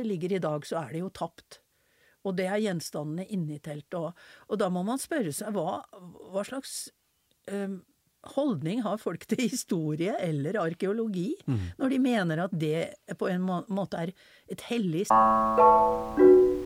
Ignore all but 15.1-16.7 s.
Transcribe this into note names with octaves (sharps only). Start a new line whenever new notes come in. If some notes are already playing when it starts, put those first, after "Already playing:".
Already playing: A2
B4 E5 A5 C#6
D4 F#4 B4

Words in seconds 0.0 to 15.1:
det ligger i dag, så er det jo tapt. Og det er gjenstandene inni teltet òg. Og da må man spørre seg hva, hva slags um, holdning har folk til historie eller arkeologi, når de mener at det på en måte er et hellig